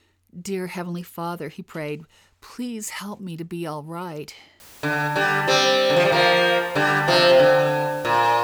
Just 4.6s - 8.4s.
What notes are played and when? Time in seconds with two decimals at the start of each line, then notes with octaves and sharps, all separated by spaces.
4.83 D3
5.16 D3 G3
5.48 G3 C4
5.90 D3
5.96 F3
6.05 G3
6.12 F3 A#3
6.75 D3 G3
7.08 C3 F3
7.29 C3
7.39 D3
8.05 A#2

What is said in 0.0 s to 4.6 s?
Dear Heavenly Father, he prayed, please help me to be all right.